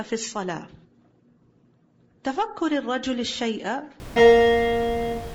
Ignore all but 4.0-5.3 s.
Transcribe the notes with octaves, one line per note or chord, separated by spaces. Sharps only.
A#3 A#4 F5 A#5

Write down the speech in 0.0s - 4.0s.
في الصلاة. تفكر الرجل الشيء,